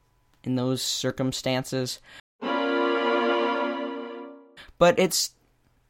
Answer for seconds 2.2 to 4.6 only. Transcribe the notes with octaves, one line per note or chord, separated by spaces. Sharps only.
B3 C#4 F4 A#4 D5 B5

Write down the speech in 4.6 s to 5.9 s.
but it's